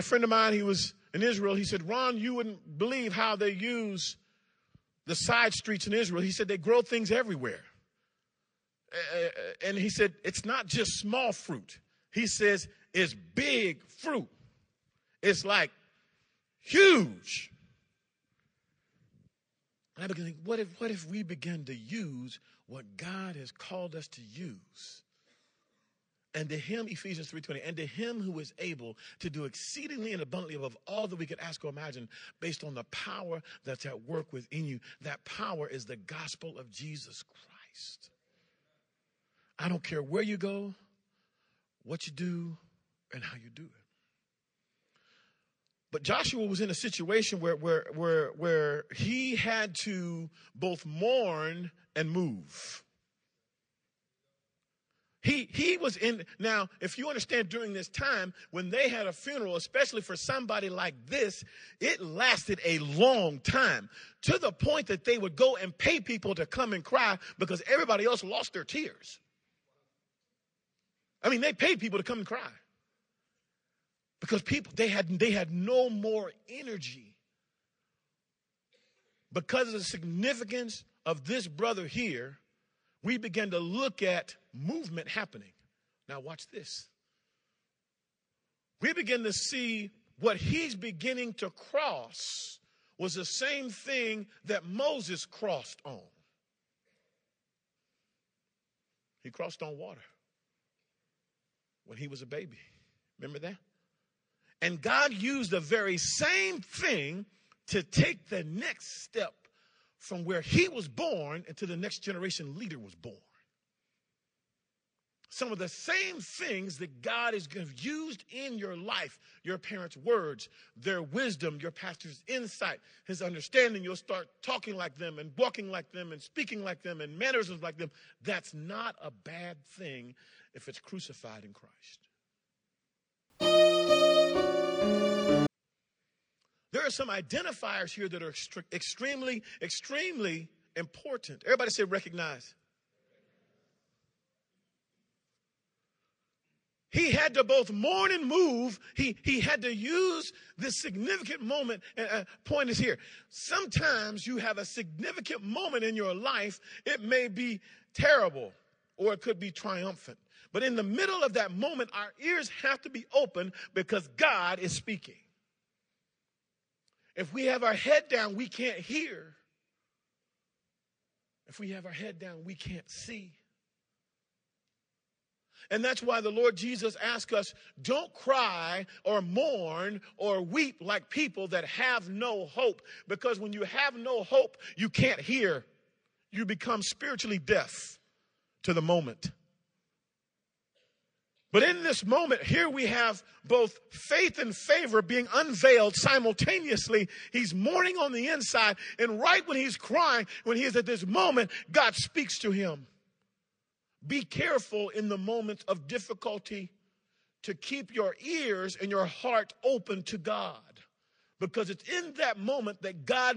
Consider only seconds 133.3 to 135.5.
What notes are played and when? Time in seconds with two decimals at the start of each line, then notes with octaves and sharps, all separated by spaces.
133.41 F3 D#5
133.88 C#4 D#5
134.35 F#4 D5
134.81 G#3
135.29 D3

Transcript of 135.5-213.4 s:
There are some identifiers here that are extremely, extremely important. Everybody say recognize. he had to both mourn and move. He, he had to use this significant moment. And uh, point is here. Sometimes you have a significant moment in your life. It may be terrible or it could be triumphant. But in the middle of that moment, our ears have to be open because God is speaking. If we have our head down, we can't hear. If we have our head down, we can't see. And that's why the Lord Jesus asked us don't cry or mourn or weep like people that have no hope. Because when you have no hope, you can't hear. You become spiritually deaf to the moment. But in this moment, here we have both faith and favor being unveiled simultaneously. He's mourning on the inside, and right when he's crying, when he is at this moment, God speaks to him. Be careful in the moments of difficulty to keep your ears and your heart open to God. Because it's in that moment that God